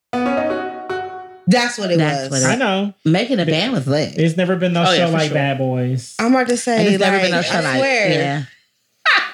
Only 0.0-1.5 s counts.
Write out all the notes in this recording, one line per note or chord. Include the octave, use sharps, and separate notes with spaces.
B3
C#4
D#4
F#4
F#4